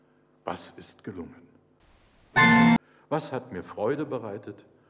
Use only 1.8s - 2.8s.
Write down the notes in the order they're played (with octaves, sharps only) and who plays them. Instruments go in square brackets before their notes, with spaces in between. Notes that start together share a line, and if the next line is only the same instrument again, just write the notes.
[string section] E3 A#3 C4 [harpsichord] F#5 A5 C6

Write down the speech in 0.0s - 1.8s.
Was ist gelungen?